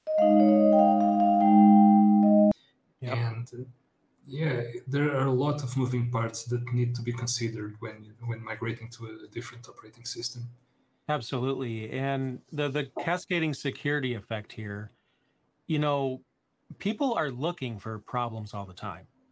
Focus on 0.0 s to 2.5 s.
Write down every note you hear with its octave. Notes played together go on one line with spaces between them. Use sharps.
D#5
G#3 D#4 F5
C#5
D#5
G5
F5
F5
F5
G#3 D#4 G5
D#5